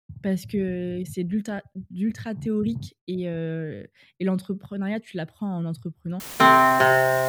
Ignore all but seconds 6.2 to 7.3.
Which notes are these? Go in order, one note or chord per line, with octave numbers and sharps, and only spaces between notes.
C3 C4
C3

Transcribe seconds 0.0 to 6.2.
parce que c'est d'ultra théorique et, et l'entrepreneuriat, tu l'apprends en entreprenant.